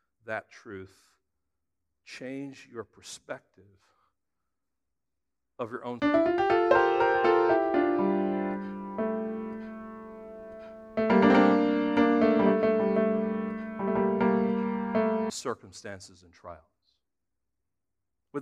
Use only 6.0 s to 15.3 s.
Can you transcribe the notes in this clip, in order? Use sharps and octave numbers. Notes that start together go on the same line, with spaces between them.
D4
E4
F4
G4
F4 A4
C5
G4 A#4
G4 A#4
G4
F4 A4
E4 G4
D4 F4
G3
A3
A3
G3 A#3
A#3 D4
C4
A#3 D4
A#3 D4
A3
G3
A3
A3
G3
A3
G3
A3
G3 A#3
G3 A#3
A3